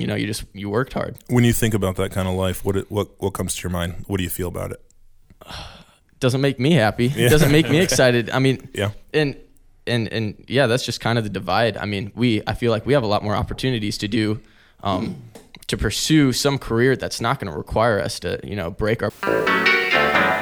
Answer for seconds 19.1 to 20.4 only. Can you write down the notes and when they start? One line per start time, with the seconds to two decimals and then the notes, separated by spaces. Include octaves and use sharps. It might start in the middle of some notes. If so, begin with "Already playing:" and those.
19.23 A1 G3
19.47 F#3 A3 C#4
19.66 F#4 G4 A#4 F#5
19.91 D2 A3 C4 F4 F5
20.14 F#2 E3 G#3 C4 D4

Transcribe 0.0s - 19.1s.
You know, you just you worked hard. When you think about that kind of life, what it, what what comes to your mind? What do you feel about it? doesn't make me happy. It doesn't make me excited. I mean, Yeah. and and and yeah, that's just kind of the divide. I mean, we I feel like we have a lot more opportunities to do um, to pursue some career that's not going to require us to you know break our